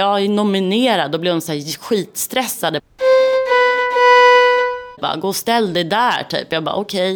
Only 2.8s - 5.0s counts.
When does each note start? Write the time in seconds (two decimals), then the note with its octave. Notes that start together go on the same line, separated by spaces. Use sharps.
3.02 C5
3.47 B4
3.94 B4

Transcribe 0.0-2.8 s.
Jag är nominerad. Då blev de så här skitstressade.